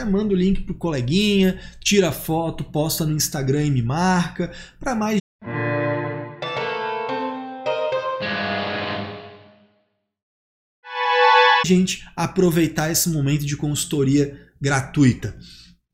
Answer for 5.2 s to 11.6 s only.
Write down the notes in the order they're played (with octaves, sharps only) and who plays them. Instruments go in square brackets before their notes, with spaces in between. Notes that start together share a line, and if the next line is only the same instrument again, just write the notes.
[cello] A#2 D3
[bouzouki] E3 A5
A3 A#3 B4
C4
A#4 C5 D#5
C5
[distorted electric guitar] G2 G#3
[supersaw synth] B4 G#5 A5 B5 C#6 A6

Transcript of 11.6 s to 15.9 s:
gente aproveitar esse momento de consultoria gratuita.